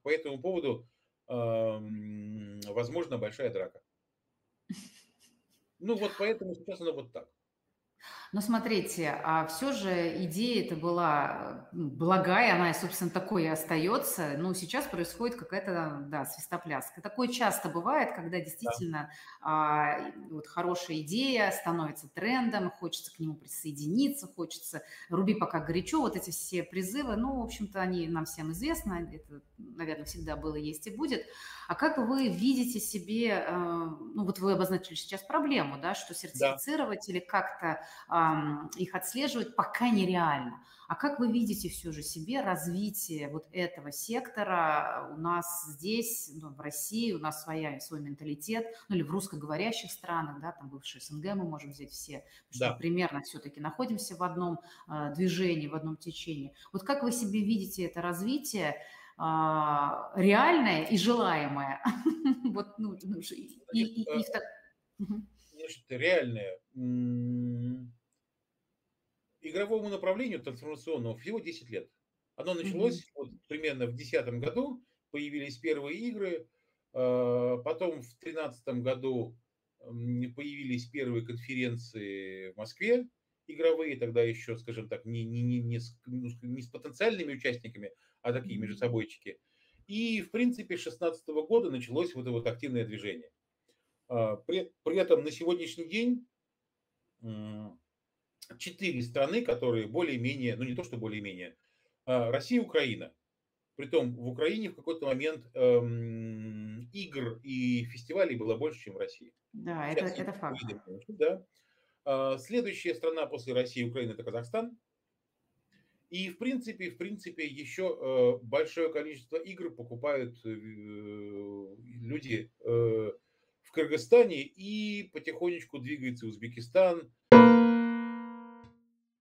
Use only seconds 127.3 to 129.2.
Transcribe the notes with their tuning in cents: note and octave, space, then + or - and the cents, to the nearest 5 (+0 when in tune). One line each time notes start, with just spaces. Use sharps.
A#3 +0 B4 +0